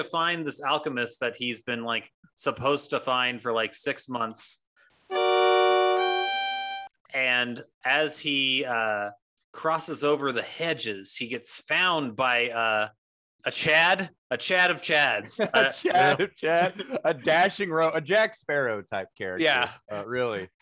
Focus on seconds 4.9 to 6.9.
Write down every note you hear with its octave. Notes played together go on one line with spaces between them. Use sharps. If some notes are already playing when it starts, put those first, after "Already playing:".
F#4 A#4 D5
G5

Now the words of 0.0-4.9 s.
find this alchemist that he's been like supposed to find for like six months.